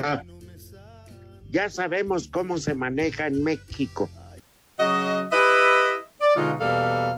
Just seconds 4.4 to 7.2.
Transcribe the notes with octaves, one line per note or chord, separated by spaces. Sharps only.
C#3 F#3 F#4 D#5
E4 G4 B4 D#5 E5
D5
B2 D3 G#3 D#4 F4
E2 B2 G3 A#3 A4 F5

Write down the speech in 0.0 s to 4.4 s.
Ajá. Ya sabemos cómo se maneja en México,